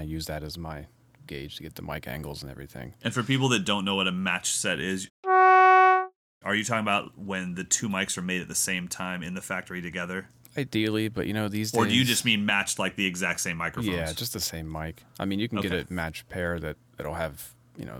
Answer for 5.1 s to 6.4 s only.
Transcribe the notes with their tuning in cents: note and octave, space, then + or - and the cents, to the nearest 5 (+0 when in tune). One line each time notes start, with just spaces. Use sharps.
F#4 +15